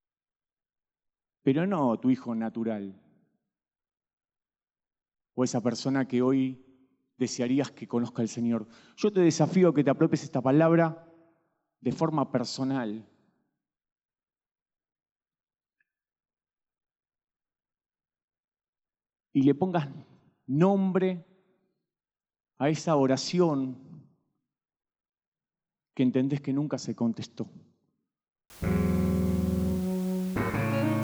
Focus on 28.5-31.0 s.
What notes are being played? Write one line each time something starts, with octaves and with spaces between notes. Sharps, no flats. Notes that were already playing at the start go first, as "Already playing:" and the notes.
E2 G#2 F#3
F#2 A2
A2 C#3
C#4
D#4